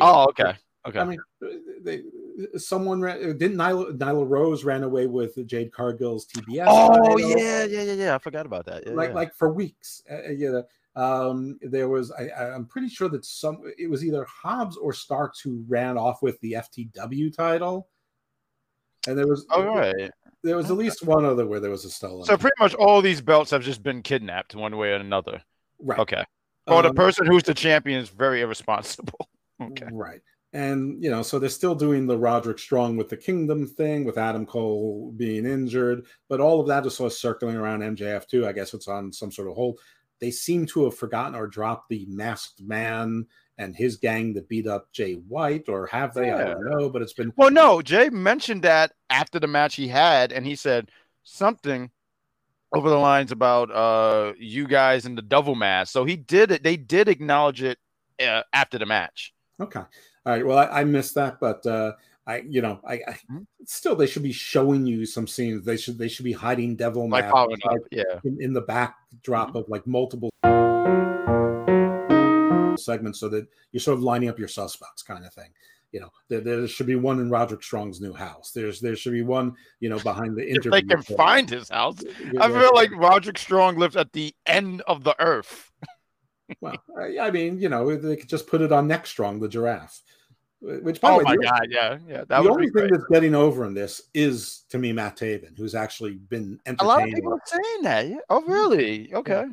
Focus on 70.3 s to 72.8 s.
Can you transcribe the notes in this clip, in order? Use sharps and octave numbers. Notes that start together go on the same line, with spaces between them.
A#2 F4
F#3
A#2
F#3
C#3 D#4
F3